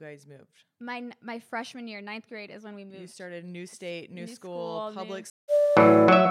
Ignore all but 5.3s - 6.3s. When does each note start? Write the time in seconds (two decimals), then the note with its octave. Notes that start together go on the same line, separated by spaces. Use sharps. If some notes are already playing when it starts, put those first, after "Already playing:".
5.50 D5
5.77 A2 E3 F#3
6.08 F#3 E5